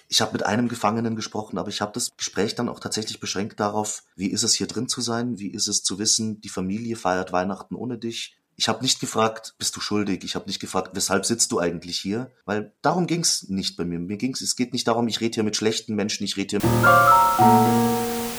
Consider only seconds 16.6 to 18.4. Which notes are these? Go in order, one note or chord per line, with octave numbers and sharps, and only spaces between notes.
D#1
C5 C#5 F5 D6 F6
A#5 E6
A#2 A3 F#5 A#5
A#3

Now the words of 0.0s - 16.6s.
Ich habe mit einem Gefangenen gesprochen, aber ich habe das Gespräch dann auch tatsächlich beschränkt darauf, wie ist es hier drin zu sein, wie ist es zu wissen, die Familie feiert Weihnachten ohne dich, ich habe nicht gefragt, bist du schuldig? Ich habe nicht gefragt, weshalb sitzt du eigentlich hier? Weil darum ging's nicht bei mir. Mir ging's, es geht nicht darum, ich rede hier mit schlechten Menschen, ich rede hier